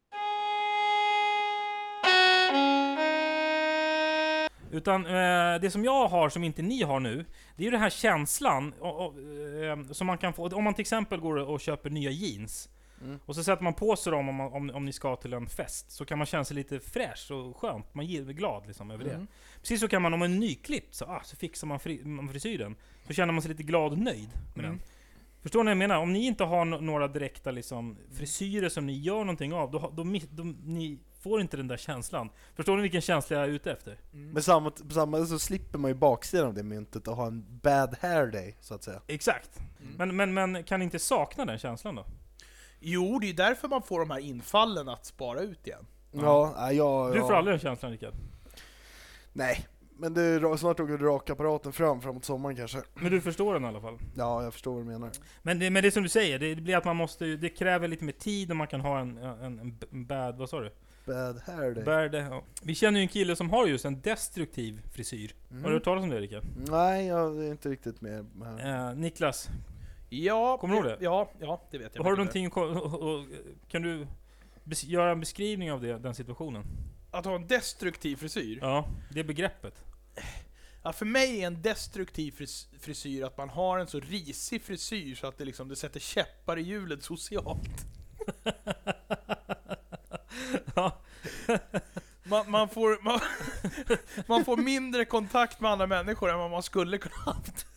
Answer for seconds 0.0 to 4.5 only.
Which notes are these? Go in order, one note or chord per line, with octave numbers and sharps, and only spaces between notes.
G#4
F#4
C#4
D#4